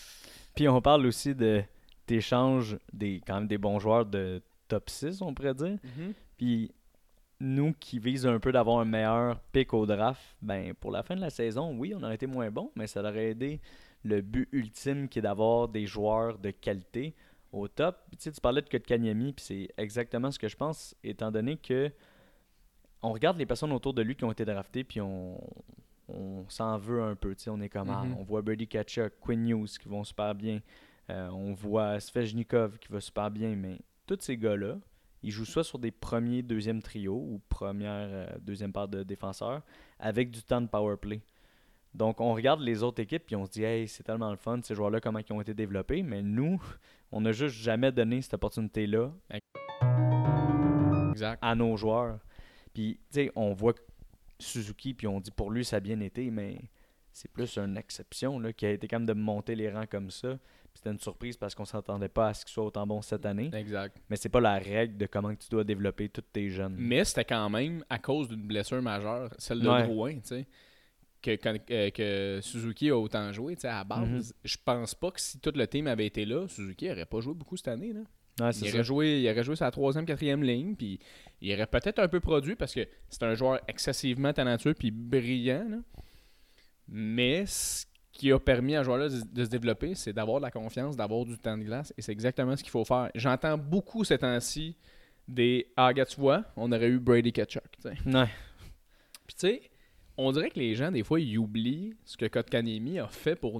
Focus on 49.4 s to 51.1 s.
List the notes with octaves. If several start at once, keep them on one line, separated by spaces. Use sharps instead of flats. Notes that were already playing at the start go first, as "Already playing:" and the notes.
C#5
A5
B2
D#4
A#4
D2
A5
D4
E1
G1
D#6